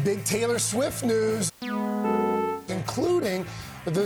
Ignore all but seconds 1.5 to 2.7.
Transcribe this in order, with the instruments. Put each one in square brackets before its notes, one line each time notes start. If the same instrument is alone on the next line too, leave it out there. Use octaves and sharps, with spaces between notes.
[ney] G#3 [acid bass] B3
[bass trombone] F#2 [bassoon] A4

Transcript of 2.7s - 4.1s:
including the